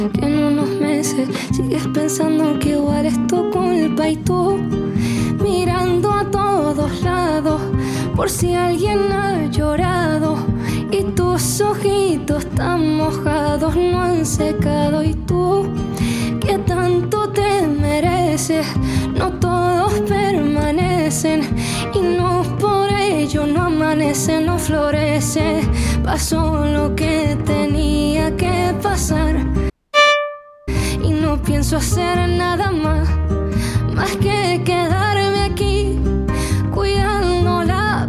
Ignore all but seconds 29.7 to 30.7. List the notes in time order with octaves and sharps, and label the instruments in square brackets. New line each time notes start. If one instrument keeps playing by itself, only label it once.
[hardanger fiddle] D5